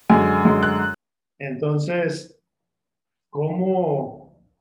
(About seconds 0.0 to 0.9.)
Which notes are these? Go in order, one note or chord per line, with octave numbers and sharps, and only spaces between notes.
F#2 D3 G#3 G#5
F#2 D3 G#3
F#6